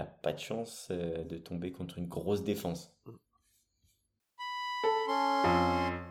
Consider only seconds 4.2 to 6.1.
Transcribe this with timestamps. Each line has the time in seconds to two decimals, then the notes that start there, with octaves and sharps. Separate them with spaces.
4.39 B5
4.84 A4
5.08 C#4 C6
5.44 F2